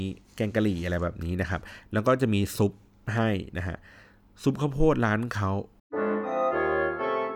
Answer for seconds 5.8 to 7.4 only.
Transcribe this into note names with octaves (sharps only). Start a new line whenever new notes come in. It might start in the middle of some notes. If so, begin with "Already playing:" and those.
F2 A2 G#3 B3 C#4 D4
F3 C4 E5 D#6
D#2 F4 C#5
C3 A3 C#4 A4 E5 C#6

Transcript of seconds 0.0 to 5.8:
แกงกะหรี่อะไรแบบนี้นะครับแล้วก็จะมีซุปให้นะฮะซุปข้าวโพดร้านเขา